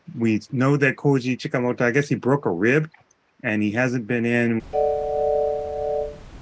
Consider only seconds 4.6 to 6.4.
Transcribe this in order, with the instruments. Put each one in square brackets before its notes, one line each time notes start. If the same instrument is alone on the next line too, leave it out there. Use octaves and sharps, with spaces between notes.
[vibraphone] A4 D5 D#5 F#5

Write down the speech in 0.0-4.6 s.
we know that Koji Chikamoto, I guess he broke a rib and he hasn't been in.